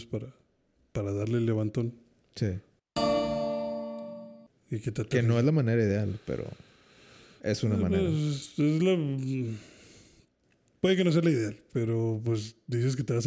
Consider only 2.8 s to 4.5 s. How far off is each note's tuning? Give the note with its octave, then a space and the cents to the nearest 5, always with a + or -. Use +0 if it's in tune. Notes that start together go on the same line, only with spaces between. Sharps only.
A#3 -45 D4 +0 D6 +0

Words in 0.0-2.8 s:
para, para darle el levantón. Sí.